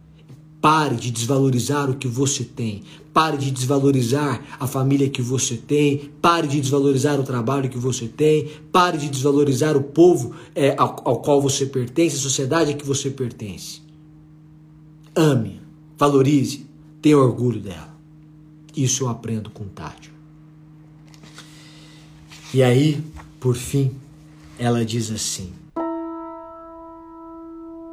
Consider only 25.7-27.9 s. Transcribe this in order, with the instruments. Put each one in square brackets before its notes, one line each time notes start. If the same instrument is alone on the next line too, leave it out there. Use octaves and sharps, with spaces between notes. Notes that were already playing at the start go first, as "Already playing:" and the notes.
[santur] E4 A#5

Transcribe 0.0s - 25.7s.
Pare de desvalorizar o que você tem. Pare de desvalorizar a família que você tem. Pare de desvalorizar o trabalho que você tem. Pare de desvalorizar o povo é, ao, ao qual você pertence, a sociedade a que você pertence. Ame, valorize, tenha orgulho dela. Isso eu aprendo com Tati. E aí, por fim, ela diz assim: